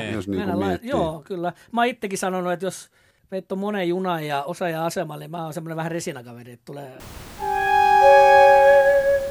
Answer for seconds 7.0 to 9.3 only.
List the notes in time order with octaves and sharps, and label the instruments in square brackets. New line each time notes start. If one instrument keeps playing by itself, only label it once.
[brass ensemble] G4 G5 G#5
[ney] C#5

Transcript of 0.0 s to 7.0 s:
Niin. Jos niinku Mennä lai- miettii. Joo, kyllä. Mä oon itsekin sanonut, että jos veit on monen junan ja osaaja asemalle, niin mä oon semmoinen vähän resinakaveri, että tulee